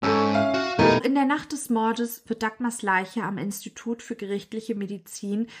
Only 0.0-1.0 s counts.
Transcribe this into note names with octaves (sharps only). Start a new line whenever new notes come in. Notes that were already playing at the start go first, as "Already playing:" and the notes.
G#2 C#4 A4 C#6 E6
E5 F5
F#4
B2 E3 G3 A3 D#4 A#4 D#5